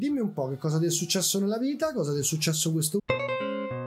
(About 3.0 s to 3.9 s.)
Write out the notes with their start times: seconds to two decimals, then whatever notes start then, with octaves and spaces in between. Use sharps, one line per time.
3.10 B2 C5
3.20 C#5
3.29 C5
3.40 G#3 C#4
3.71 B2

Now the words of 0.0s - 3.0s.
Dimmi un po' che cosa ti è successo nella vita, cosa ti è successo questo